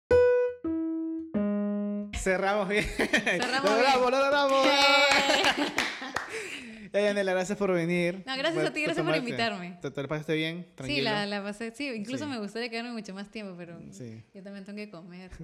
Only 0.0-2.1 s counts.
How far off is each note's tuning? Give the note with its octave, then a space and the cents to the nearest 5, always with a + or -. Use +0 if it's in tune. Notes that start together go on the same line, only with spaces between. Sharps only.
B4 -5
E4 -30
G#3 -20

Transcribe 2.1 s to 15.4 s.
cerramos bien. Cerramos lo bien. logramos, lo logramos. Ya, Yanela, gracias por venir. No, gracias Por- a ti, gracias por invitarme. ¿Te, te la pasaste bien? Tranquilo. Sí, la, la pasé. Sí, incluso Sí. me gustaría quedarme mucho más tiempo, pero Sí. yo también tengo que comer.